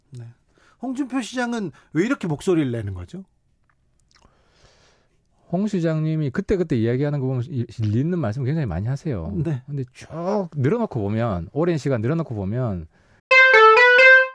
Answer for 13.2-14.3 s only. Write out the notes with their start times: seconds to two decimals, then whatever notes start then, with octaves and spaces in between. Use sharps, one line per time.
13.31 C5
13.53 A4
13.77 B4
13.98 C5